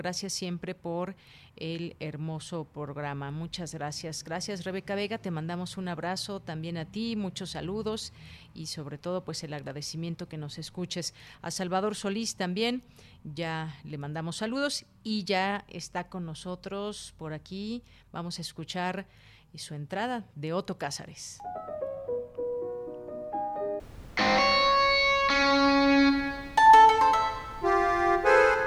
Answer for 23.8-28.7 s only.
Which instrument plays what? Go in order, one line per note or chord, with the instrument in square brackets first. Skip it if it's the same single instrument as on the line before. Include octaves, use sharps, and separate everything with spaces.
[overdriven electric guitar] G#2 C4
C#5
C#4
[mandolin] A5
A4
A4
C5
E5
[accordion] F4 G4
G#4 A4 B4 C5 G#5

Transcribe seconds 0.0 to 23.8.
Gracias siempre por el hermoso programa. Muchas gracias. Gracias, Rebeca Vega. Te mandamos un abrazo también a ti, muchos saludos y sobre todo pues el agradecimiento que nos escuches. A Salvador Solís también, ya le mandamos saludos y ya está con nosotros por aquí. Vamos a escuchar su entrada de Otto Cázares.